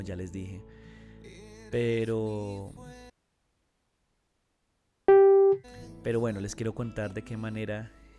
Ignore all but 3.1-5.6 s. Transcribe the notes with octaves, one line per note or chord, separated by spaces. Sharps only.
G4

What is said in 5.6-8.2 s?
pero bueno, les quiero contar de qué manera